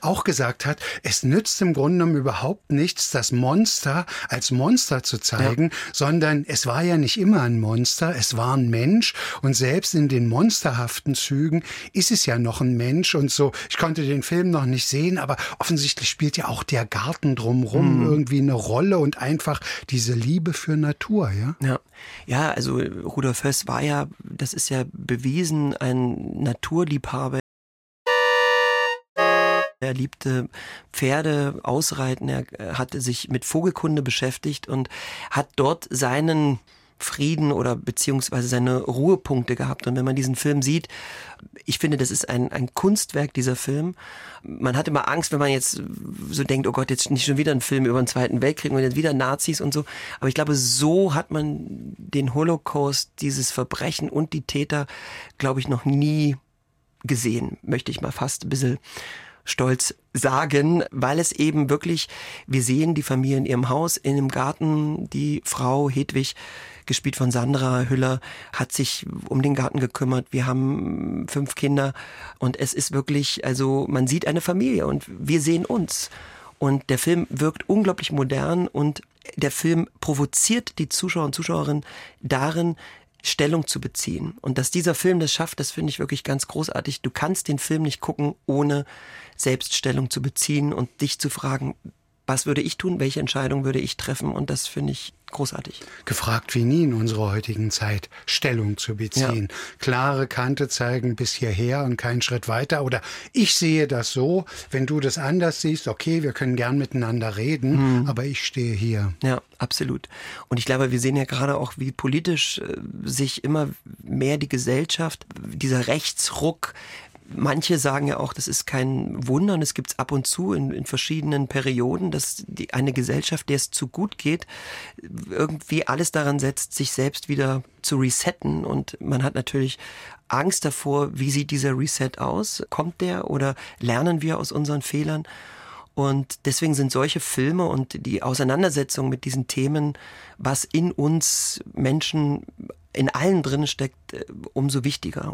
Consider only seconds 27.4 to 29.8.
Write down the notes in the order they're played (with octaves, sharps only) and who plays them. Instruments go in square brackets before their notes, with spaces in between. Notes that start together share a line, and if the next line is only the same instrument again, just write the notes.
[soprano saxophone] B4 [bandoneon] D5 [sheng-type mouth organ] A#5
[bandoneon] F3 G#4 [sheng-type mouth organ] C#5 [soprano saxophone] D#5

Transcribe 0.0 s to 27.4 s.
auch gesagt hat, es nützt im Grunde genommen überhaupt nichts, das Monster als Monster zu zeigen, ja. sondern es war ja nicht immer ein Monster, es war ein Mensch und selbst in den monsterhaften Zügen ist es ja noch ein Mensch und so ich konnte den Film noch nicht sehen, aber offensichtlich spielt ja auch der Garten drumrum mhm. irgendwie eine Rolle und einfach diese Liebe für Natur, ja? Ja. Ja, also Rudolf Höss war ja, das ist ja bewiesen, ein Naturliebhaber.